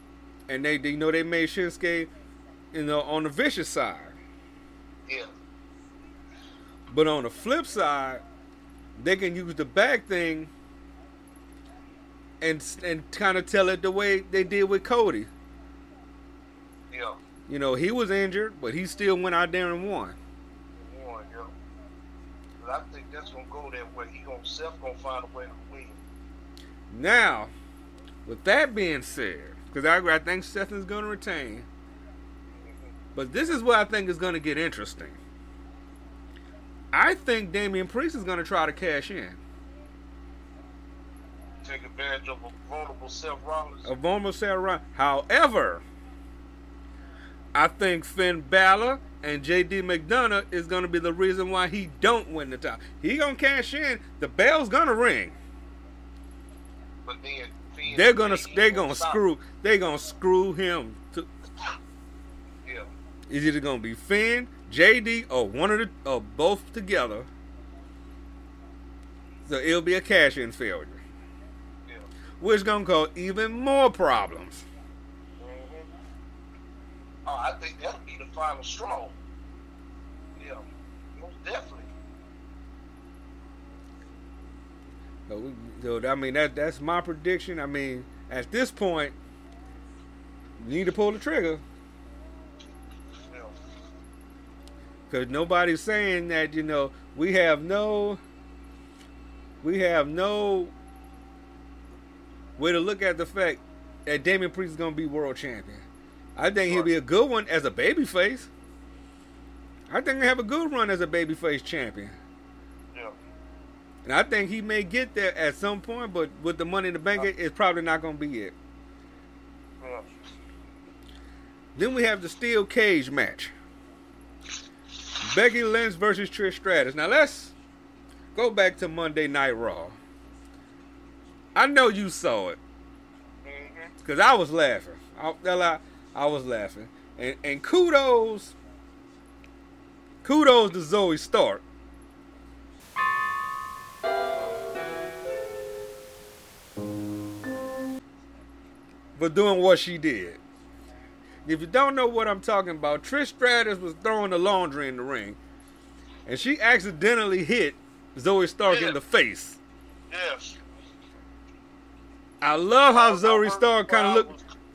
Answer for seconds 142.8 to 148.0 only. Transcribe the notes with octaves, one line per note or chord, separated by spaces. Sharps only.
C6 C#6 D#6 A6
C#4 F#4 G4 B4 E5 F5
F#2 A#2
E3 F#4
G#4 A4 C5
G#2
C4 A6